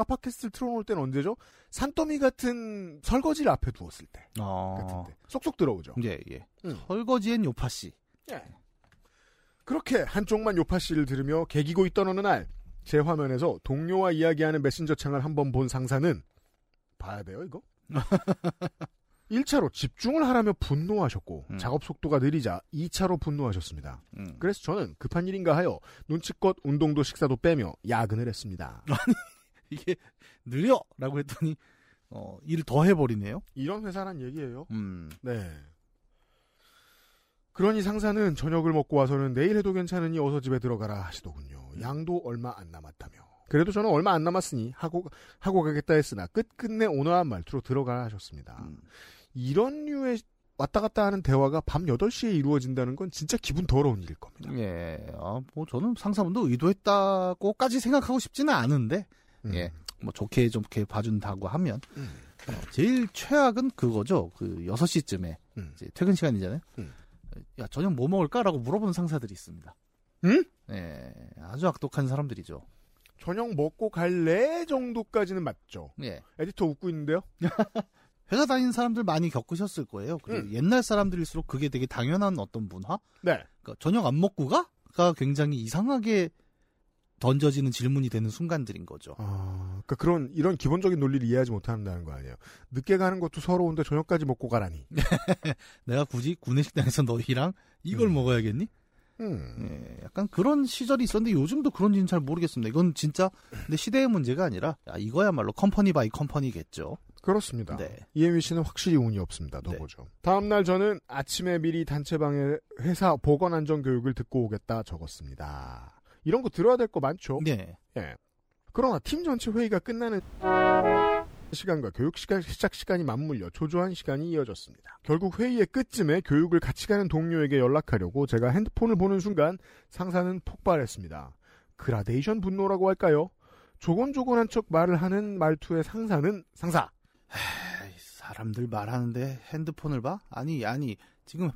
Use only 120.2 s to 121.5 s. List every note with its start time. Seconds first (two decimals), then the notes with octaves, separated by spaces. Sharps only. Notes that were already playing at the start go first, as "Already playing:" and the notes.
120.43 A#2 F#3 D#4 F#4
120.82 E4 G#4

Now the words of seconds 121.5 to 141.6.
시간과 교육 시간, 시작 시간이 맞물려 초조한 시간이 이어졌습니다. 결국 회의의 끝쯤에 교육을 같이 가는 동료에게 연락하려고 제가 핸드폰을 보는 순간 상사는 폭발했습니다. 그라데이션 분노라고 할까요? 조곤조곤한 척 말을 하는 말투의 상사는 상사. 에이, 사람들 말하는데 핸드폰을 봐? 아니 아니 지금